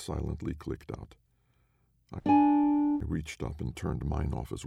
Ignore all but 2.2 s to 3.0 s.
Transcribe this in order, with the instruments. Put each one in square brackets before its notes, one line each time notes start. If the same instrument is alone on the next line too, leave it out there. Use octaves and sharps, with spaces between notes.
[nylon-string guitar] D4 G#5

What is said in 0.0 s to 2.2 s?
silently clicked out. I